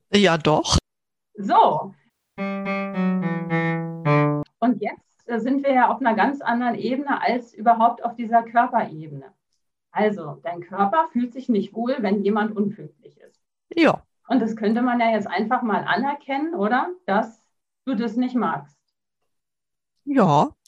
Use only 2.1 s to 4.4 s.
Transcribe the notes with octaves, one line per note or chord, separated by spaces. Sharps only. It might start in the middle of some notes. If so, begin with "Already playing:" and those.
G3
G3
F#3
E3
E3
D3